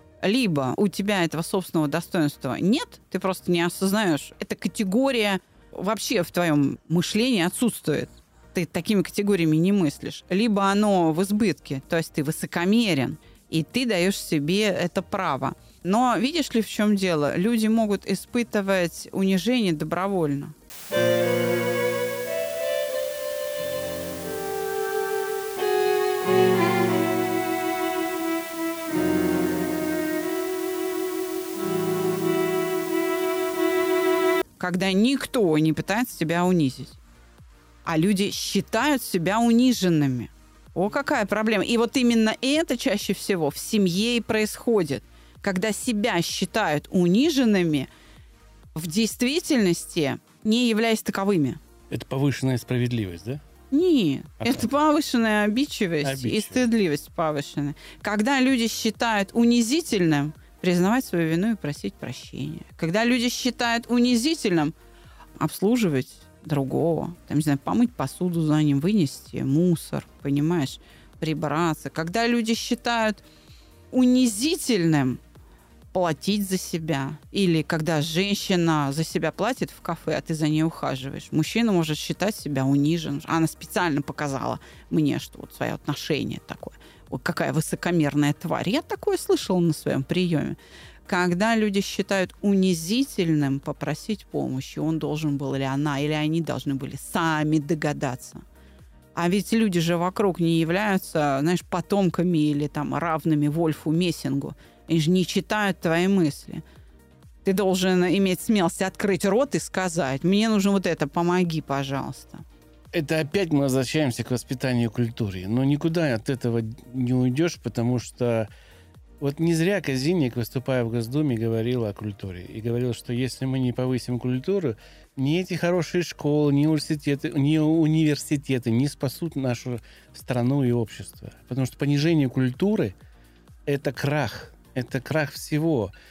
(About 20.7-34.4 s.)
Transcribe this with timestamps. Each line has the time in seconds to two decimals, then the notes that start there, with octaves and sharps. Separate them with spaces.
20.92 A#2 F3 C5 D5
21.25 B4 C#5
22.24 D5 E5
22.58 C5 D5
22.91 C5 D5
23.57 F2 C3 D#3
24.24 G4 A4
25.57 F#4 G#4
26.24 A#2 F#3 F#4 G#4
26.58 F4 G4
26.91 E4 F#4
28.24 E4
28.57 E4
28.91 F2 C3 D#3 F#3 D#4 F4
29.57 D#4 F4
30.23 E4 F#4
31.56 A2 E3 G3 E4 F#4
32.23 E4 F#4
32.89 E4 F#4
33.56 E4 F#4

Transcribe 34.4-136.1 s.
когда никто не пытается тебя унизить. А люди считают себя униженными. О, какая проблема. И вот именно это чаще всего в семье и происходит. Когда себя считают униженными– в действительности не являясь таковыми. Это повышенная справедливость, да? Нет, а это как? повышенная обидчивость, обидчивость и стыдливость повышенная. Когда люди считают унизительным признавать свою вину и просить прощения. Когда люди считают унизительным обслуживать другого, там, не знаю, помыть посуду за ним, вынести мусор, понимаешь, прибраться. Когда люди считают унизительным платить за себя. Или когда женщина за себя платит в кафе, а ты за ней ухаживаешь. Мужчина может считать себя унижен. Она специально показала мне, что вот свое отношение такое. Вот какая высокомерная тварь. Я такое слышала на своем приеме. Когда люди считают унизительным попросить помощи, он должен был или она, или они должны были сами догадаться. А ведь люди же вокруг не являются, знаешь, потомками или там равными Вольфу Мессингу. Они же не читают твои мысли. Ты должен иметь смелость открыть рот и сказать, мне нужно вот это, помоги, пожалуйста. Это опять мы возвращаемся к воспитанию культуры. Но никуда от этого не уйдешь, потому что вот не зря Казинник, выступая в Госдуме, говорил о культуре. И говорил, что если мы не повысим культуру, ни эти хорошие школы, ни университеты, ни университеты не спасут нашу страну и общество. Потому что понижение культуры– это крах это крах всего.